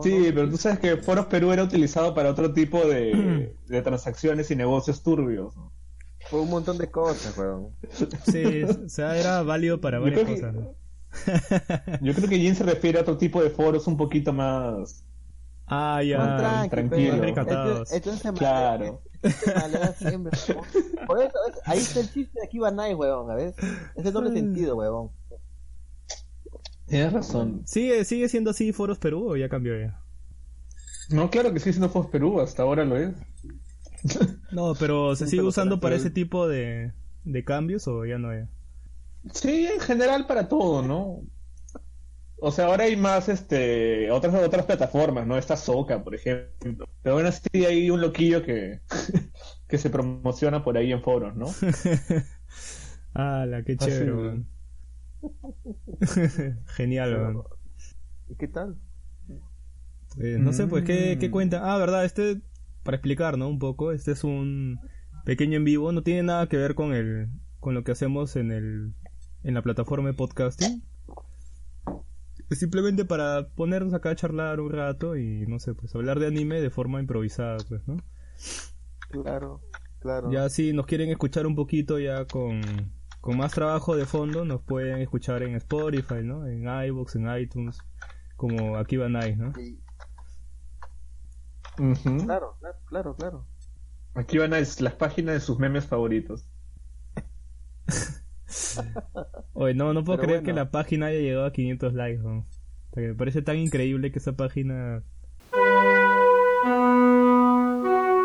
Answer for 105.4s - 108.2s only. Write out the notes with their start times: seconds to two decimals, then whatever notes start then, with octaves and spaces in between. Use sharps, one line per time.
105.53 G3 B4
106.08 B4
106.63 B3
107.82 F#4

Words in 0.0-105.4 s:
Sí, no. pero tú sabes que Foros Perú era utilizado para otro tipo de, de transacciones y negocios turbios. ¿no? Fue un montón de cosas, weón. Sí, o sea, era válido para Yo varias que- cosas. ¿no? Yo creo que Jin se refiere a otro tipo de foros un poquito más... Ah, ya. tranqui, tranquilo. Entonces, entonces Claro. se malea siempre. weón. Por eso, es- ahí está el chiste de aquí va Nai, weón, a ver. Es el doble sentido, weón. Tienes razón. ¿Sigue, ¿Sigue siendo así Foros Perú o ya cambió ya? No, claro que sí, siendo Foros Perú, hasta ahora lo es. No, pero ¿se sigue usando para ese tipo de, de cambios o ya no es? Sí, en general para todo, ¿no? O sea, ahora hay más, este, otras otras plataformas, ¿no? Esta Soca, por ejemplo. Pero bueno, sí hay un loquillo que, que se promociona por ahí en foros, ¿no? Ah, la qué chévere. Genial, weón. ¿Y qué tal? Pues, no sé, pues, ¿qué, Mm. ¿qué cuenta? Ah, verdad, este, para explicar, ¿no? Un poco, este es un pequeño en vivo, no tiene nada que ver con el, con lo que hacemos en el, en la plataforma de podcasting. Es simplemente para ponernos acá a charlar un rato y, no sé, pues, hablar de anime de forma improvisada, pues, ¿no? Claro, claro. Ya si nos quieren escuchar un poquito ya con, con más trabajo de fondo, nos pueden escuchar en Spotify, ¿no? En iVoox, en iTunes, como aquí van Nice, ¿no? Claro, claro, claro, claro. Aquí van a las páginas de sus memes favoritos. Oye, no, no puedo Pero creer bueno. que la página haya llegado a 500 likes, ¿no? O sea, que me parece tan increíble que esa página